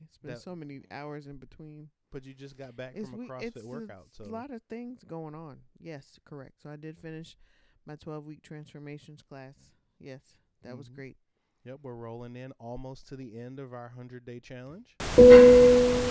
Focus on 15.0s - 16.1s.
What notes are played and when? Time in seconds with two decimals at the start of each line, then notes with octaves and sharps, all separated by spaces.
15.18 B3 B4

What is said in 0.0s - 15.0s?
It's been That- so many hours in between. But you just got back from a CrossFit workout, so a lot of things going on. Yes, correct. So I did finish my 12 week transformations class. Yes, that was Mhm. great. yep, we're rolling in almost to the end of our hundred day challenge.